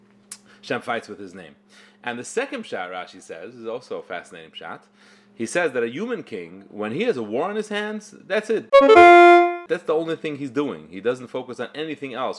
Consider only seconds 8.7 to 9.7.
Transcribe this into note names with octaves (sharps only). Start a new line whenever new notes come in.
C#5
C#4
A4
F4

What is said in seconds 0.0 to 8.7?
Hashem fights with his name. And the second shot, Rashi says, is also a fascinating shot he says that a human king, when he has a war on his hands, that's it.